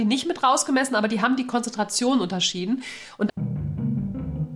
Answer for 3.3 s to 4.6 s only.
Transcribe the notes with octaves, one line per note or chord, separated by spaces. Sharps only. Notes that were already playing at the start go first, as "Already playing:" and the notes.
B2 D#3 G3
C#2 G2 D3
A#2 C#3 G#3 A#3
G#1 G3
D2 E3 C4
D#3 B3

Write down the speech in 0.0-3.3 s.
nicht mit rausgemessen, aber die haben die Konzentration unterschieden. Und